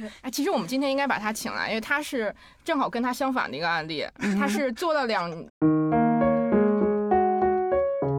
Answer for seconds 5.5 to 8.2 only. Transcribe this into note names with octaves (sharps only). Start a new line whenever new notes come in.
D#3
A#3
C#5
G#3
G#3
F#4
F#4
C#5
C#3